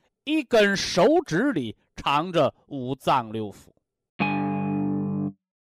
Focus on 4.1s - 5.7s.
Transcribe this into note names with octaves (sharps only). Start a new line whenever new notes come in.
G2 D3 G#5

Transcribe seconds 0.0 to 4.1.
一根手指里藏着五脏六腑，